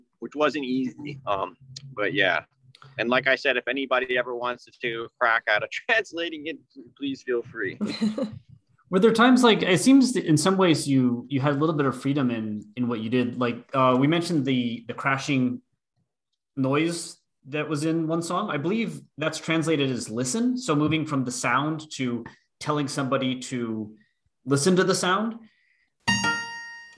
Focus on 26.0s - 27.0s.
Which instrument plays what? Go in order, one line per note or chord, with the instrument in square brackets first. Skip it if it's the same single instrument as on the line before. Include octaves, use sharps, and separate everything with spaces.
[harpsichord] A#5
[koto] A#4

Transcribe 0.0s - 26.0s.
which wasn't easy. Um, but yeah, and like I said, if anybody ever wants to crack out of translating it, please feel free. Were there times like it seems in some ways you you had a little bit of freedom in in what you did? Like uh, we mentioned the the crashing noise that was in one song. I believe that's translated as listen. So moving from the sound to telling somebody to listen to the sound